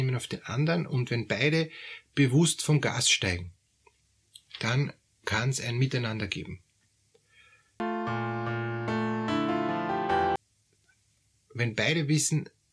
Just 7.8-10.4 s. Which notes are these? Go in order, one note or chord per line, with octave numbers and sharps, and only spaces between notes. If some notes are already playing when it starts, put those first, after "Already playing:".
Already playing: A3 F4
A#2
A#2
A3
D3 E4
F4
F3
G4
E2 G4